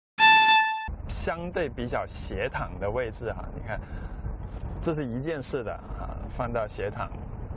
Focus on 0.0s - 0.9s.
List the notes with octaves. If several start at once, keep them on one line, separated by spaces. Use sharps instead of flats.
A5